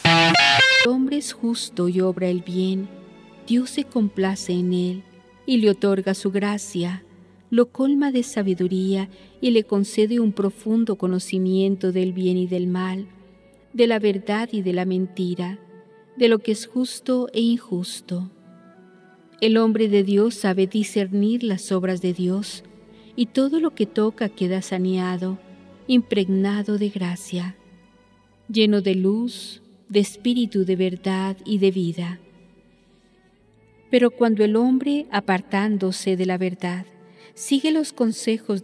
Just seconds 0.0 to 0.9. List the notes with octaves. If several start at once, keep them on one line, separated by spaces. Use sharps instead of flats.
E3
F5 G#5
C5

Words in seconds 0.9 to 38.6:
hombre es justo y obra el bien, Dios se complace en él y le otorga su gracia, lo colma de sabiduría y le concede un profundo conocimiento del bien y del mal, de la verdad y de la mentira, de lo que es justo e injusto. El hombre de Dios sabe discernir las obras de Dios y todo lo que toca queda saneado impregnado de gracia, lleno de luz, de espíritu de verdad y de vida. Pero cuando el hombre, apartándose de la verdad, sigue los consejos